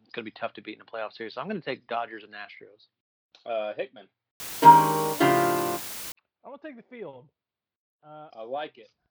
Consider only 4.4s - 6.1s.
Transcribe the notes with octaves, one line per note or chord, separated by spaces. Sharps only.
D#3 G#3 C#4 D4 G4 A#4
A2 C#3 F3 D4 F4 G4